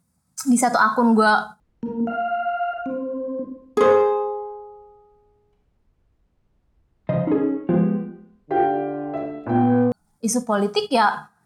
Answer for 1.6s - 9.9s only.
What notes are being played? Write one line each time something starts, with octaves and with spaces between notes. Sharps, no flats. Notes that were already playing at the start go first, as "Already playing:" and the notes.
A#3
F5
C4
G#4 C5
C#3 F3 C5 D#5
C#4 D#4 G#4
F3 G#3 B3 G4
D3 F4 G4 G5
E5
A#2 B3 G5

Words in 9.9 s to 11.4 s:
isu politik ya